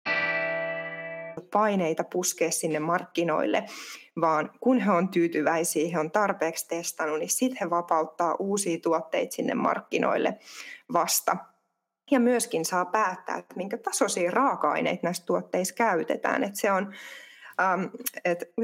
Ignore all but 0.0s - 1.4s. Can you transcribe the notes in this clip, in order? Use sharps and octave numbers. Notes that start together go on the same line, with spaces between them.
E3 D4 E4 G4